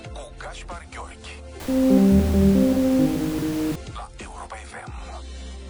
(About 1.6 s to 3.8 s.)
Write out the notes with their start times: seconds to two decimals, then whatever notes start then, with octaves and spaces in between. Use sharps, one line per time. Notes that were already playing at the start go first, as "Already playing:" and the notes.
1.68 C4
1.90 G3
2.11 D#2
2.34 G3
2.55 C4
2.76 C4
2.99 D#3
3.20 D#3
3.42 D#3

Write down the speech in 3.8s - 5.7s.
la Europa FM.